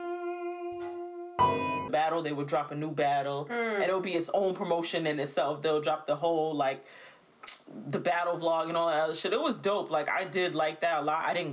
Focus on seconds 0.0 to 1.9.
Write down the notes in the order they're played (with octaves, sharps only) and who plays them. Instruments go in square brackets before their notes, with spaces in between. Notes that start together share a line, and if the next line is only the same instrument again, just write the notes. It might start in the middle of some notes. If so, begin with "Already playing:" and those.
Already playing: [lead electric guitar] F4
[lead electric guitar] D#4 [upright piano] B5